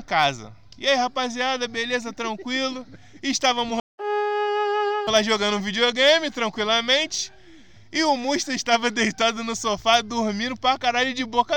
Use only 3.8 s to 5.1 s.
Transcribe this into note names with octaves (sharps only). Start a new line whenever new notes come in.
G#4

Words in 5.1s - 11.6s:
lá jogando um videogame tranquilamente. E o Musta estava deitado no sofá dormindo pra caralho de boca